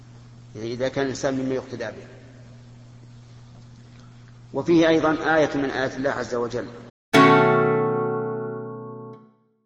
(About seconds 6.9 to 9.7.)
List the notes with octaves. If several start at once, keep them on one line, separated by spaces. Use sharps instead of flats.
B2 D#3 A3 C#4 F#4